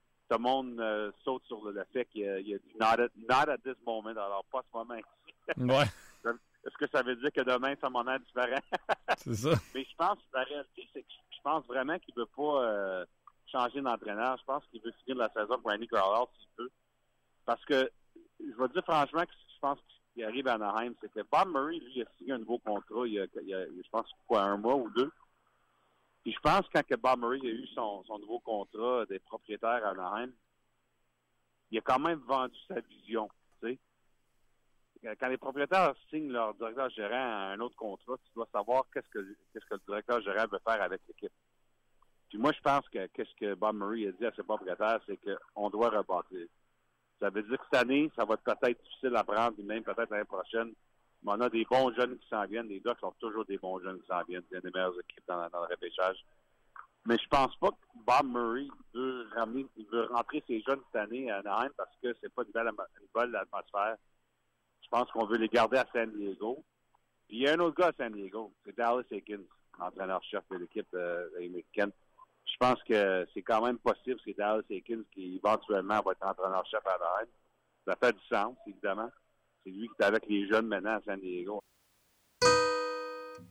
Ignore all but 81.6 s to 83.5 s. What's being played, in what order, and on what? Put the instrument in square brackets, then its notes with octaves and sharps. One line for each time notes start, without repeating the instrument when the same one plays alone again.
[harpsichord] D#4 B4